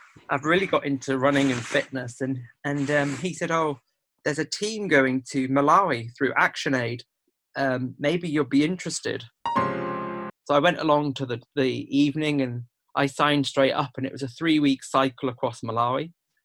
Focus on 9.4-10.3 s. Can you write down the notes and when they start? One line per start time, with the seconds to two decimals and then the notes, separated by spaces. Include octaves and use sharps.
9.46 A#5
9.56 C#2 C3 F3 G#3 C#4 C6